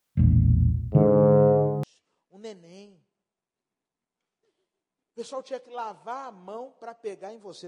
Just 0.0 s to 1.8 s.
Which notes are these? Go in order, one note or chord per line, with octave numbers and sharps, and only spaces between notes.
E1 A#1
G#2 D3